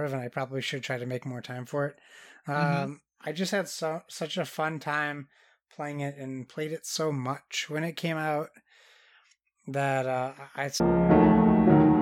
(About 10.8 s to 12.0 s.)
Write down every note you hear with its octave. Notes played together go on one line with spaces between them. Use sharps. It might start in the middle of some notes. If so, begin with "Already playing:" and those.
Already playing: C#2 C#3 F3 A#3
D#2 D#3 F#3 A3
D#2 D#3 F#3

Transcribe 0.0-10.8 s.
of, and I probably should try to make more time for it. Um, Mhm. I just had so such a fun time playing it and played it so much when it came out that uh, I,